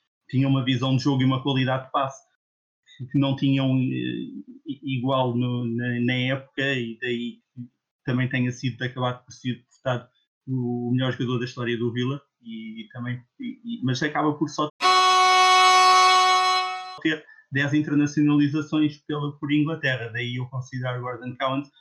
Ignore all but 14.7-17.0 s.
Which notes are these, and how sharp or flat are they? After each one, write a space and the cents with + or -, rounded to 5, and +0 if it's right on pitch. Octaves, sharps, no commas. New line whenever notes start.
F#4 +0 E6 -35